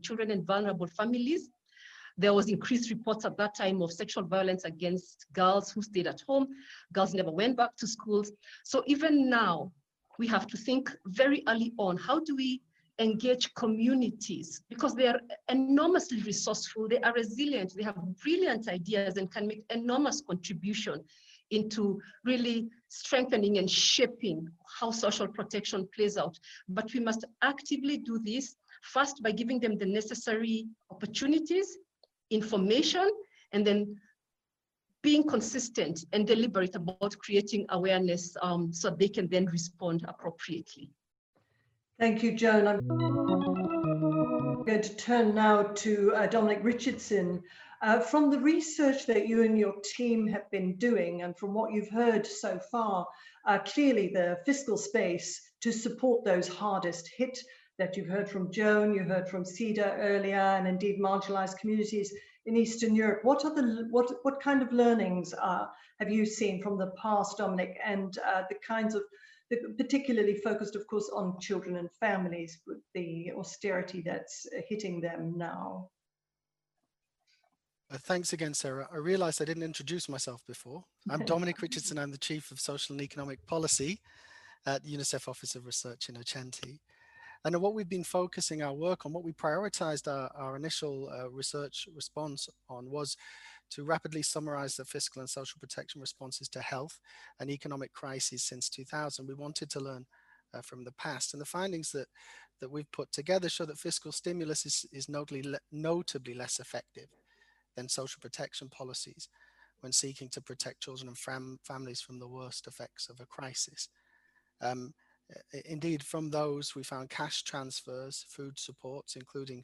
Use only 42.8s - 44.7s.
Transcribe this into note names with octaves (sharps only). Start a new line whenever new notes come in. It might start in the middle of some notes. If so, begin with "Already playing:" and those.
Already playing: B2
E4
B5
C#4
F#3 A#5
G#5
F#3
E5
E4
E5
D#3 D#5
D#4
D#5
B3
C#3